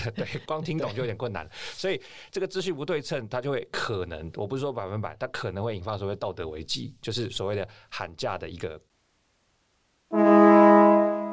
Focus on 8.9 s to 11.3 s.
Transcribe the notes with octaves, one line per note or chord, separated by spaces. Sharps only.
G#3 E4